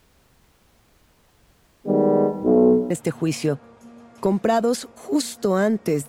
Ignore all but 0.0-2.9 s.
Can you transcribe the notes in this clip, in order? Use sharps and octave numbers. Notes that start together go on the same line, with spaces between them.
D#3 G3 G#3 B3
B1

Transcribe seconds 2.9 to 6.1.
este juicio, comprados justo antes